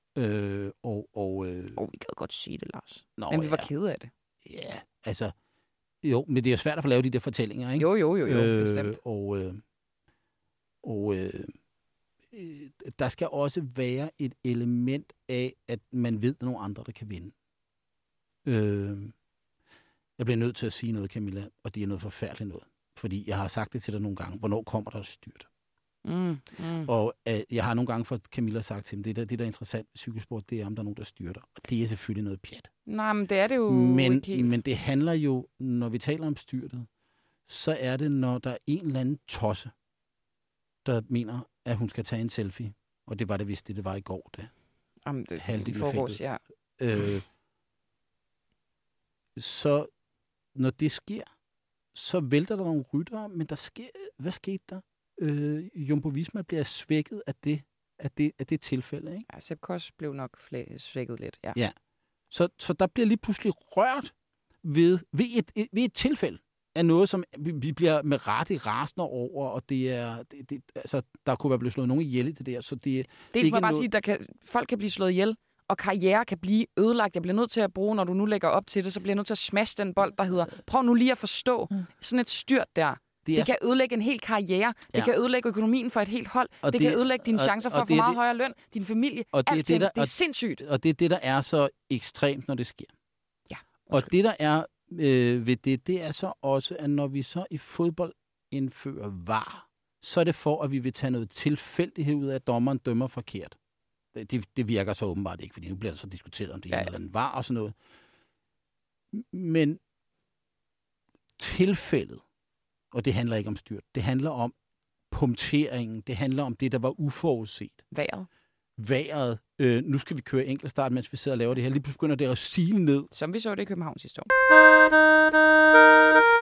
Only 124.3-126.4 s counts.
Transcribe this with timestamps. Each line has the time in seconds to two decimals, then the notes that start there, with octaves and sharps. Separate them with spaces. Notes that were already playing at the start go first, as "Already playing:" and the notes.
Already playing: C5
124.50 D#4
124.91 D#4
125.32 D#4
125.74 A#4
126.14 A#4